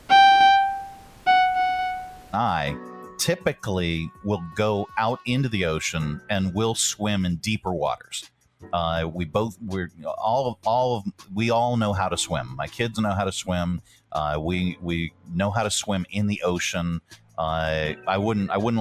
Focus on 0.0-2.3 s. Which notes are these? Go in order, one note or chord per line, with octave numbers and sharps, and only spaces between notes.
G5
F#5
F#5